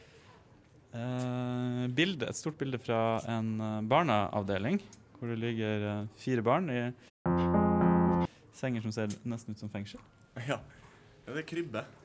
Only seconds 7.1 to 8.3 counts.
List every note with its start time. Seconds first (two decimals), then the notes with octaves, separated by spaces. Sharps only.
7.26 F2
7.54 G#3
7.81 F2
8.08 F3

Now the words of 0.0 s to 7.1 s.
eh, bilde, et stort bilde fra en eh, barneavdeling, hvor det ligger eh, fire barn i